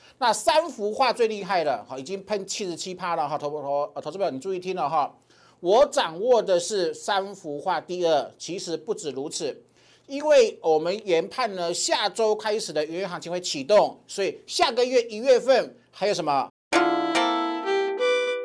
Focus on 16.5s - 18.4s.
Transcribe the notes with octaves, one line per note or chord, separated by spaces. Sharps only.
D3 G#3 E4 F4
A#3 C4 A4
G4
B4 D6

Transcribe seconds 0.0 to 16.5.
那三幅画最厉害了，好，已经喷七十七趴了哈，投投投资表你注意听了哈，我掌握的是三幅画第二，其实不止如此，因为我们研判呢，下周开始的元月行情会启动，所以下个月一月份还有什么？